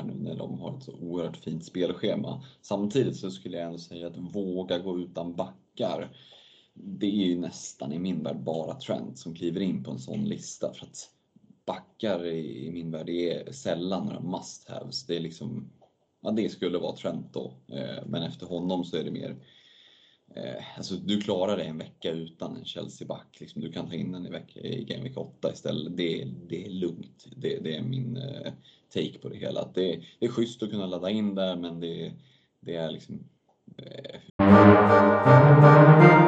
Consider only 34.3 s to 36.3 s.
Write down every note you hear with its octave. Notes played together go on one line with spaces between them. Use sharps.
G2
G#2 G#3 D4 G4 A#4
G#3 D4 G4 A#4
C3 G#3 D4 G4 A#4
D3
D3 G#3 D4 G4 A#4
D#3
D#3
F3 D#4 A#4 F5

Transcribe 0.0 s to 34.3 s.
nu när de har ett så oerhört fint spelschema. Samtidigt så skulle jag ändå säga att våga gå utan backar. Det är ju nästan i min värld bara Trent som kliver in på en sån lista. För att backar i min värld är sällan några must-haves. Det är liksom, ja det skulle vara Trent då. Eh, men efter honom så är det mer Eh, alltså du klarar dig en vecka utan en Chelsea-back. Liksom, du kan ta in den i, i Game Week 8 istället. Det, det är lugnt. Det, det är min eh, take på det hela. Det, det är schysst att kunna ladda in där men det, det är liksom eh,